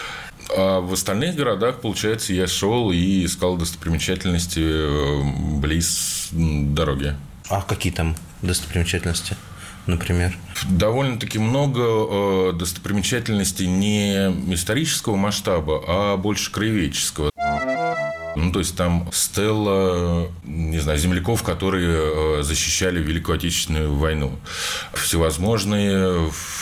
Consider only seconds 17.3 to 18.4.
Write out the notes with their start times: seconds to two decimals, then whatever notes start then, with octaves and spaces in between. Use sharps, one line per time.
17.38 D2 F5
17.56 C3 E5
17.67 E5
17.74 E3 F5
17.91 D2 E5
18.09 E2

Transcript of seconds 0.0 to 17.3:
А в остальных городах, получается, я шел и искал достопримечательности э, близ дороги. А какие там достопримечательности? Например? Довольно-таки много э, достопримечательностей не исторического масштаба, а больше краеведческого.